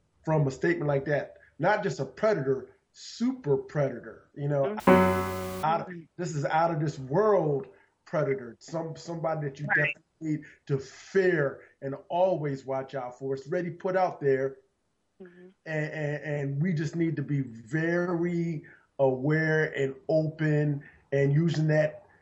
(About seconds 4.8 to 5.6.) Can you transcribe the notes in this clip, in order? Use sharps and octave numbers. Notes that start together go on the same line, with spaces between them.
F#2 F#3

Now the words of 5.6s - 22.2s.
out of, this is out of this world predator. Some somebody that you definitely need to fear and always watch out for. It's already put out there, mm-hmm. and, and and we just need to be very aware and open and using that